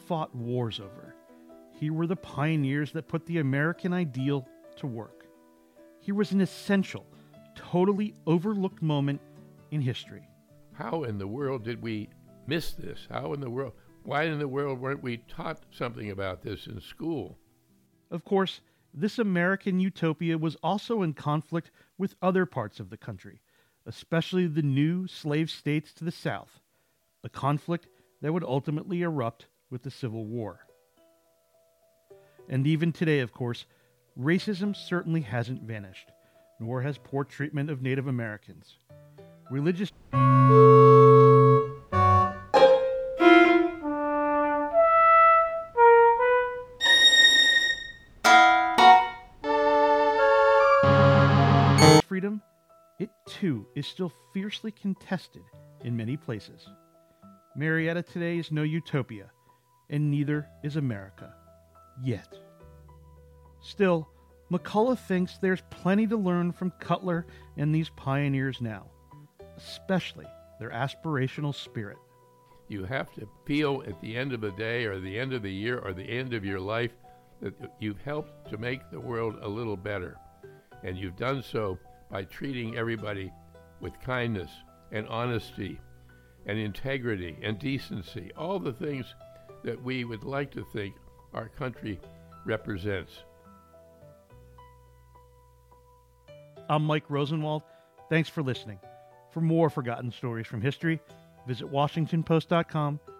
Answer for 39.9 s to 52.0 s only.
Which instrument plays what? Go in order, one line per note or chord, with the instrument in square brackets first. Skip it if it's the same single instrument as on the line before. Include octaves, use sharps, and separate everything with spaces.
[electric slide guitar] C3 [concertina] C#5
[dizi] A4
[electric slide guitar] G2 [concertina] F#4 C#5 D5
[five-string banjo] A#4 C5 G#5
[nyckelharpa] E4 F4
[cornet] D4
E5
A#4
B4
[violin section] A#6
[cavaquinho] E4 D#5 F5 F#5
F#4 B4 F5 A#5
[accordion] D4 [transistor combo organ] A4
[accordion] C#5 F6
[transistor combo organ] D6
G2 C#3 G#3
[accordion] A#3
[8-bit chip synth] D#3 C#7 [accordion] A4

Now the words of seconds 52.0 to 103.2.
freedom, it too is still fiercely contested in many places. Marietta today is no utopia, and neither is America. Yet. Still, McCullough thinks there's plenty to learn from Cutler and these pioneers now, especially their aspirational spirit. You have to feel at the end of the day or the end of the year or the end of your life that you've helped to make the world a little better. And you've done so by treating everybody with kindness and honesty and integrity and decency, all the things that we would like to think our country represents. I'm Mike Rosenwald. Thanks for listening. For more forgotten stories from history, visit washingtonpost.com